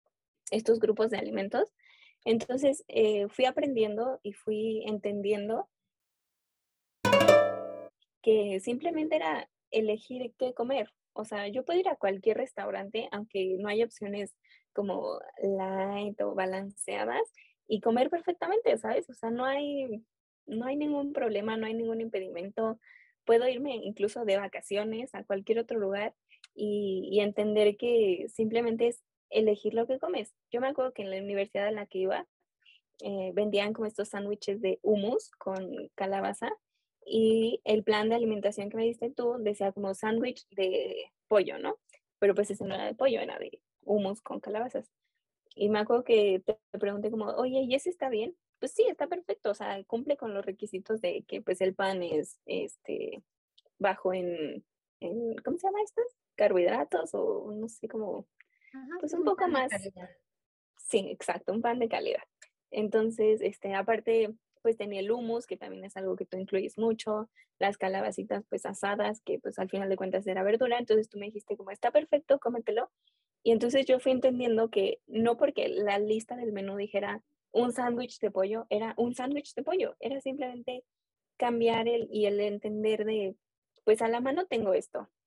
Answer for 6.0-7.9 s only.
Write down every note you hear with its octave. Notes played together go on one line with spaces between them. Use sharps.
B4
C#5
E4
D5